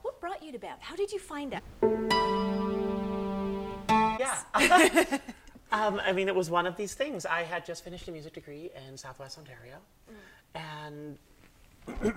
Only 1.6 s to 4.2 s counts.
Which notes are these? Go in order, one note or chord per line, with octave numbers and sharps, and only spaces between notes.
A3
G3 B5
A3 E5